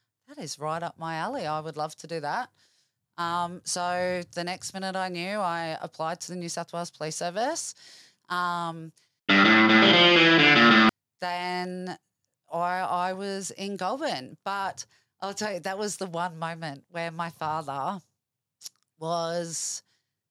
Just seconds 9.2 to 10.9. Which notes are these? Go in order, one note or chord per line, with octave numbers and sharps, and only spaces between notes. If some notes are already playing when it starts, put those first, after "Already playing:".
G2
A2
A2
G3
F3
E3
D3
A#2
A2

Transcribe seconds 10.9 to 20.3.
then I, I was in Goulburn, but I'll tell you that was the one moment where my father was